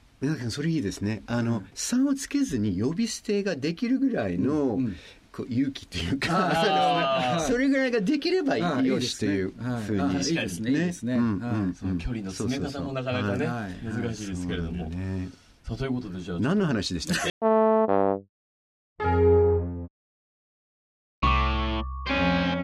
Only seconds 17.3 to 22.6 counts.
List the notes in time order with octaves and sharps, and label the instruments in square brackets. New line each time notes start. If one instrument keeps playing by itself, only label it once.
[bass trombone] A3
G2
[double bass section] F2 [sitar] G#4 A#4
[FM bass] C2 [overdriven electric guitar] A2 [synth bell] C#6 D6
[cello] F2 C#4 [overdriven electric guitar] C5 G#5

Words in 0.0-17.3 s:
皆さんそれいいですね。あの、3をつけずに呼び捨てができるぐらいの、うん こう勇気というか、それぐらいができればいいよしというふうに、いいですね。いいですね。その距離の詰め方もなかなかね、難しいですけれども。さあということでじゃあ何の話でしたっけ？